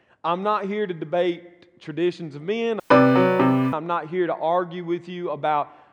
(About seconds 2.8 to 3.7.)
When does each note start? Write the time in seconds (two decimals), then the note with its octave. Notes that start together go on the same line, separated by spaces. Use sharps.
2.90 C3 B4 D5
3.15 F#3
3.40 C3